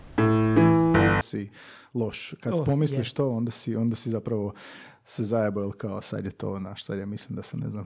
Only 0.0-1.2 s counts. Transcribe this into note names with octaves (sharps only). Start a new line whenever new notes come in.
A2
E3
G1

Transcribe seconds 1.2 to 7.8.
si loš. Kad Oh, pomisliš to, onda si, onda si zapravo se zajebao ili kao sad je to naš, sad ja mislim da sam ne znam